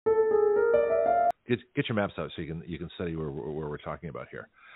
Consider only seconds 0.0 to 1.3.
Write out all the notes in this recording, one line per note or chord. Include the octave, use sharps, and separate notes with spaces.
A4
G#4
A#4
D5
E5
F5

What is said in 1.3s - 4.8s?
get get your maps out so you can you can study where, where we're talking about here.